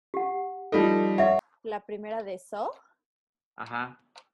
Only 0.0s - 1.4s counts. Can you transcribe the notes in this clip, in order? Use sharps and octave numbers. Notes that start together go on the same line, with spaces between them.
G4 F#5
F3 G3 D#4 A4
C#5 E5 F#5